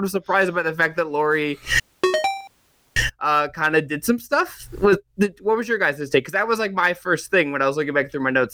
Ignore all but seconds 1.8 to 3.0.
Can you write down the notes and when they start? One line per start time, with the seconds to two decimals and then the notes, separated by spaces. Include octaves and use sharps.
2.04 F#4
2.14 D#5
2.24 G5